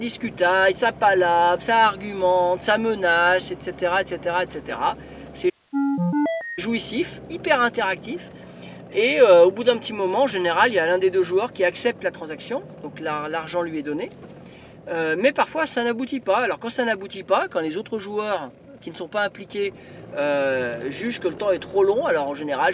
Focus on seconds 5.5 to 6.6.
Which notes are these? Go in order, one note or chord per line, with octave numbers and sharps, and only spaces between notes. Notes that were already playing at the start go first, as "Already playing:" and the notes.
C#4
F3
D4
E5
A#6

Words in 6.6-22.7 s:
jouissif, hyper interactif. Et euh, au bout d'un petit moment, en général, il y a l'un des deux joueurs qui accepte la transaction, donc la- l'argent lui est donné. Euh, mais parfois, ça n'aboutit pas. Alors quand ça n'aboutit pas, quand les autres joueurs qui ne sont pas impliqués euh, jugent que le temps est trop long, alors en général